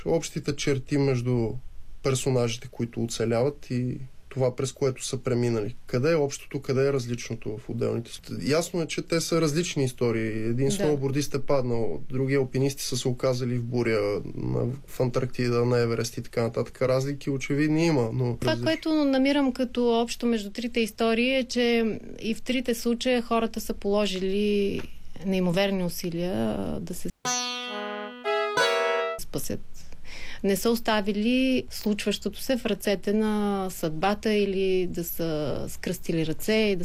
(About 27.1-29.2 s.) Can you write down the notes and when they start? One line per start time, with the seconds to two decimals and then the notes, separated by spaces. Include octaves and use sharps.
27.25 B3
27.69 G#3
28.25 G#4 E5
28.57 A#3 G4 A#4 B4 C#5 E5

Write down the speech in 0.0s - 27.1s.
общите черти между персонажите, които оцеляват и това, през което са преминали. Къде е общото, къде е различното в отделните. Ясно е, че те са различни истории. Един да. сноубордист е паднал, други алпинисти са се оказали в буря, в Антарктида, на Еверест и така нататък. Разлики очевидни има, но... Това, различ... което намирам като общо между трите истории е, че и в трите случая хората са положили неимоверни усилия да се